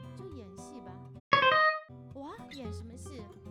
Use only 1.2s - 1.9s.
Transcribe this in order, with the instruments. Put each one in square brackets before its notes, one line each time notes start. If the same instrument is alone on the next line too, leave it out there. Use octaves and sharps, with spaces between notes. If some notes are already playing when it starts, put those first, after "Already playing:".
[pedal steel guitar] C#5
C5
D#5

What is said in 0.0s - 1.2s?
就演戏吧，